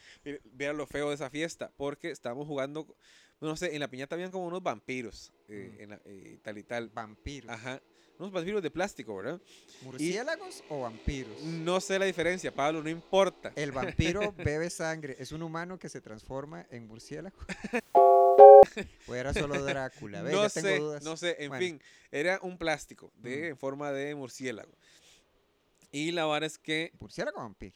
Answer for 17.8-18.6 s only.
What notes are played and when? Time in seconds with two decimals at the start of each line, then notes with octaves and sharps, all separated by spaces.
17.95 G4 C5 F5 G#5
18.38 G#4 C#5 G5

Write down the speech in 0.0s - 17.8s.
Mira lo feo de esa fiesta, porque estábamos jugando, no sé, en la piñata habían como unos vampiros, eh, Mm. en la- eh, tal y tal. Vampiros. Ajá. Unos vampiros de plástico, ¿verdad? ¿Murciélagos o vampiros? No sé la diferencia, Pablo, no importa. El vampiro bebe sangre. ¿Es un humano que se transforma en murciélago?